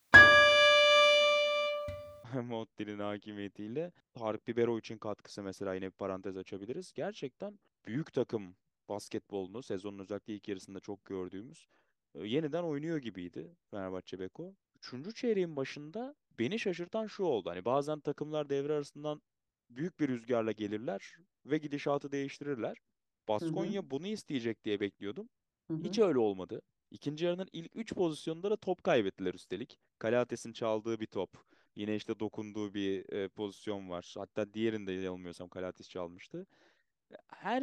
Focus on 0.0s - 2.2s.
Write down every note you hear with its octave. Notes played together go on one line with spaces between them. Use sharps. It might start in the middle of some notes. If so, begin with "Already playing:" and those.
D5 G#6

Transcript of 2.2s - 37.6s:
Motti'nin hakimiyetiyle Tarık Biberoviç'in katkısı mesela yine bir parantez açabiliriz. Gerçekten büyük takım basketbolunu sezonun özellikle ilk yarısında çok gördüğümüz e, yeniden oynuyor gibiydi Fenerbahçe Beko. Üçüncü çeyreğin başında beni şaşırtan şu oldu. Hani bazen takımlar devre arasından büyük bir rüzgarla gelirler ve gidişatı değiştirirler. Hı hı, Baskonya bunu isteyecek diye bekliyordum. hı Hiç hı, öyle olmadı. İkinci yarının ilk 3 pozisyonunda da top kaybettiler üstelik. Kalates'in çaldığı bir top. Yine işte dokunduğu bir e, pozisyon var. Hatta diğerinde yanılmıyorsam Kalates çalmıştı. Her